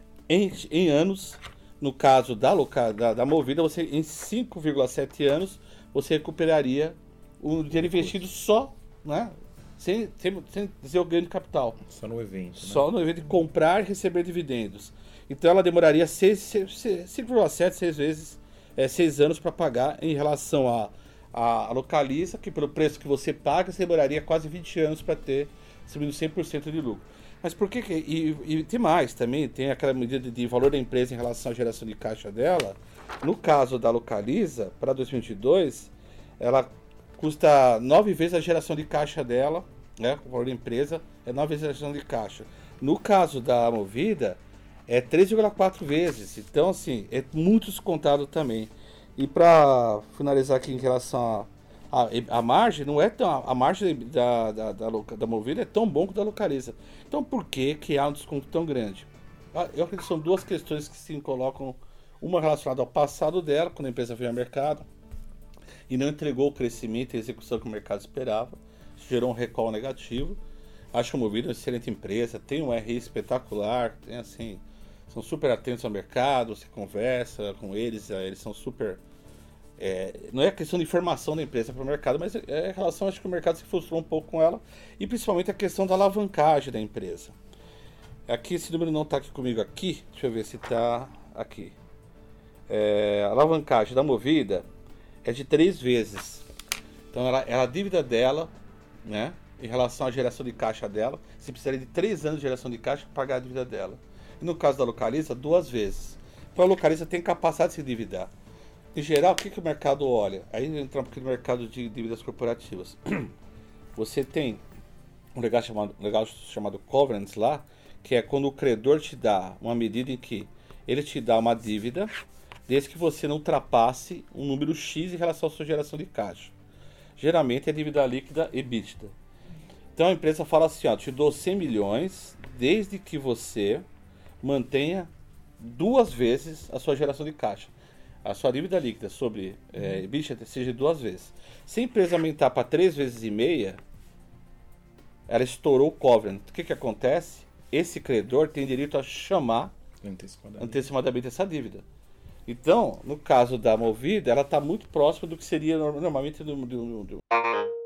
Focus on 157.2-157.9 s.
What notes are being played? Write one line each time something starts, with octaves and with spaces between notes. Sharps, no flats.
A#2 F5 A#5 D6 F6
A#2
G#2 A#4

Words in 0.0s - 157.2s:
em, em anos. No caso da, da, da Movida, você em 5,7 anos, você recuperaria o dinheiro investido só, né? Sem, sem, sem dizer o ganho de capital. Só no evento. Né? Só no evento de comprar e receber dividendos. Então ela demoraria 5,7, 6 vezes, é, 6 anos para pagar em relação a, a, a, localiza, que pelo preço que você paga, você demoraria quase 20 anos para ter subindo 100% de lucro. Mas por que. que e, e, tem mais também, tem aquela medida de valor da empresa em relação à geração de caixa dela. No caso da Localiza, para 2022, ela custa nove vezes a geração de caixa dela, né? O valor da empresa é nove vezes a geração de caixa. No caso da Movida, é 3,4 vezes. Então, assim, é muito descontado também. E para finalizar aqui em relação a, a, a, margem, não é tão. A margem da, da, da, da Movida é tão bom quanto da Localiza. Então, por que, que há um desconto tão grande? Ah, eu acredito que são duas questões que se colocam. Uma relacionada ao passado dela, quando a empresa veio ao mercado, e não entregou o crescimento e execução que o mercado esperava. Isso gerou um recall negativo. Acho que o Movida é uma excelente empresa, tem um RI espetacular, tem assim, são super atentos ao mercado, você conversa com eles, eh, eles são super. É, não é questão de informação da empresa para o mercado, mas é em relação, acho que o mercado se frustrou um pouco com ela, e principalmente a questão da alavancagem da empresa. Aqui, esse número não está aqui comigo aqui, deixa eu ver se está aqui. É, alavancagem da Movida é de três vezes. Então ela, ela, a dívida dela, né, em relação à geração de caixa dela, você precisaria de três anos de geração de caixa para pagar a dívida dela. E no caso da localiza, duas vezes. Então a localiza tem capacidade de se endividar. Em geral, o que, que o mercado olha? Aí entra um pouquinho no mercado de dívidas corporativas. Você tem um legal chamado, um legal chamado covenants lá, que é quando o credor te dá uma medida em que ele te dá uma dívida desde que você não ultrapasse um número X em relação à sua geração de caixa. Geralmente é dívida líquida EBITDA. Então a empresa fala assim, ó, te dou 100 milhões desde que você mantenha duas vezes a sua geração de caixa. A sua dívida líquida sobre é, EBITDA seja duas vezes. Se a empresa aumentar para três vezes e meia, ela estourou o covenant. O que, que acontece? Esse credor tem direito a chamar antecipadamente, antecipadamente essa dívida. Então, no caso da Movida, ela está muito próxima do que seria normalmente do, do